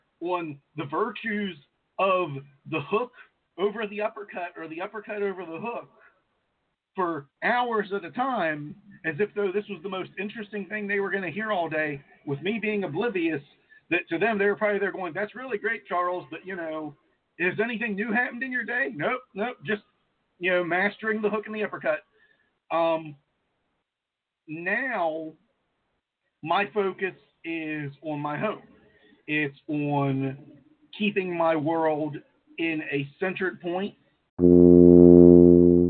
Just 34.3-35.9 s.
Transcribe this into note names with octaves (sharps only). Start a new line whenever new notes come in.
F2